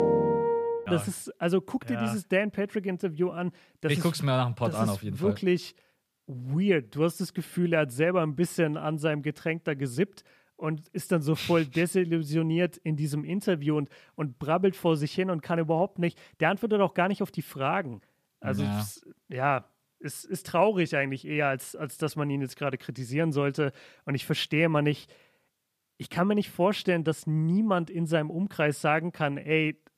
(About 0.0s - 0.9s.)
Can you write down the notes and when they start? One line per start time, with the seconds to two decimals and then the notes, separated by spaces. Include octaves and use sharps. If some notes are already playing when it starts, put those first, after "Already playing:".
Already playing: F2 D#3 G3 A#3 A#4